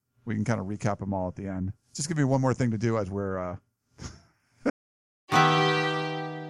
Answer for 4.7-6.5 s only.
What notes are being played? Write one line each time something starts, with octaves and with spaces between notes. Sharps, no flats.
D#3 B3 G4 E5